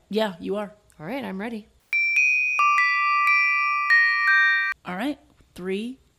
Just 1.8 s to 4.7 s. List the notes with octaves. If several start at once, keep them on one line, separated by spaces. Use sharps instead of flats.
D7
D#7
D6
B6
D7
A#6
G6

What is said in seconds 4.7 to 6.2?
All right. Three,